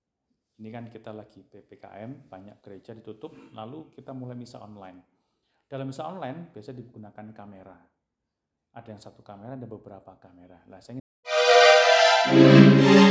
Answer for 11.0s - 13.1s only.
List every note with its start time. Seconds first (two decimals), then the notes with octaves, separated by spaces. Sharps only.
11.23 B4 D#5 F5 G5 D6
11.75 E5 F5 G5 A5 B5
12.23 C#3 G3 G#3 C4 E4
12.73 G3 C#4 G#4 A5 A#5 C6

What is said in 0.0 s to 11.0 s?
ini kan kita lagi PPKM, banyak gereja ditutup, lalu kita mulai misa online. Dalam misa online biasa digunakan kamera. Ada yang satu kamera, ada beberapa kamera. Nah, saya